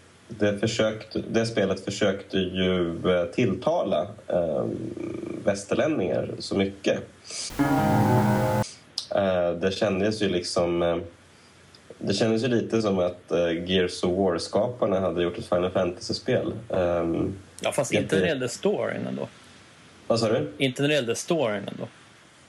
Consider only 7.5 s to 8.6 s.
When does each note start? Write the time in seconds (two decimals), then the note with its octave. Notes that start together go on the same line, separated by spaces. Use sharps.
7.59 C#3
7.65 D#3
7.77 G#2
7.87 B2
7.91 A#2
8.05 B2
8.17 G#2
8.35 G#2